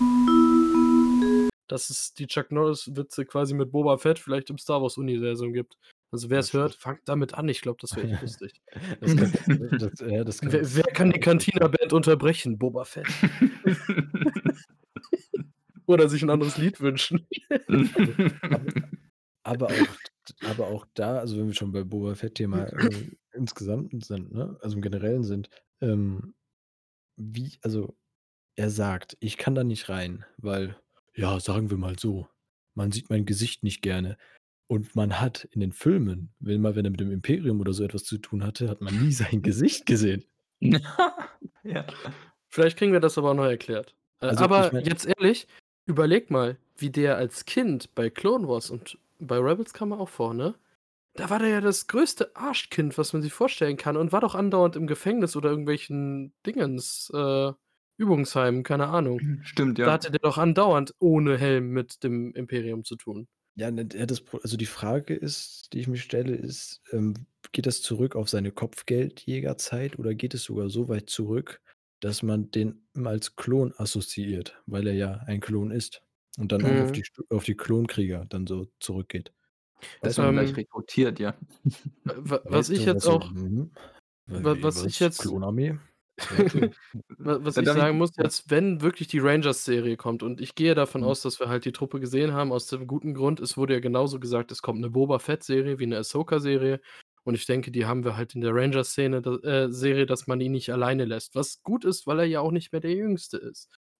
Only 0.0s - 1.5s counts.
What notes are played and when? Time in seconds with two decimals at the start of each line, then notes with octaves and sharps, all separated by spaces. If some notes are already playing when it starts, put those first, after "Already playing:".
Already playing: B3
0.28 E4
0.75 B3
1.22 G#4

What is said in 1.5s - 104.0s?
dass es die Chuck Norris-Witze quasi mit Boba Fett vielleicht im Star-Wars-Universum gibt. Also, Ja, wer's hört, fangt damit an. Ich glaube, das wäre echt lustig. Das kann das ja, das kann Wer wer kann die. Cantina-Band unterbrechen? Boba Fett. Oder sich 'n anderes Lied wünschen. Also, aber auch aber auch da also, wenn wir schon bei Boba Fett-Thema, äh, insgesamt sind, ne, also, im Generellen sind, ähm, wie also, er sagt: „Ich kann da nicht rein, weil, ja, sagen wir mal so, man sieht mein Gesicht nicht gerne.“ Und man hat in den Filmen, wenn mal wenn er mit dem Imperium oder so etwas zu tun hatte, hat man nie sein Gesicht gesehen. Ja. Vielleicht kriegen wir das aber neu erklärt. Äh, Also, ich aber meine jetzt ehrlich, überleg mal, wie der als Kind bei Clone Wars und bei Rebels kam er auch vor, ne? Da war der ja das größte Arschkind, was man sich vorstellen kann und war doch andauernd im Gefängnis oder irgendwelchen Dingens, äh, Übungsheimen, keine Ahnung. Stimmt, Da ja. hatte der doch andauernd ohne Helm mit dem Imperium zu tun. Ja, ne, das also die Frage ist, die ich mir stelle, ist, ähm, geht das zurück auf seine Kopfgeldjägerzeit oder geht es sogar so weit zurück, dass man den als Klon assoziiert, weil er ja ein Klon ist und dann auch auf Mhm. die auf die Klonkrieger dann so zurückgeht. Du? man gleich Ähm rekrutiert, ja. Wa was ich jetzt auch mhm. was ich jetzt Klonarmee? Was ich sagen muss jetzt, wenn wirklich die Rangers-Serie kommt und ich gehe davon Mhm. aus, dass wir halt die Truppe gesehen haben aus dem guten Grund. Es wurde ja genauso gesagt, es kommt 'ne Boba-Fett-Serie wie 'ne Ahsoka-Serie und ich denke, die haben wir halt in der Rangers-Szene äh, Serie, dass man ihn nicht alleine lässt. Was gut ist, weil er ja auch nicht mehr der Jüngste ist.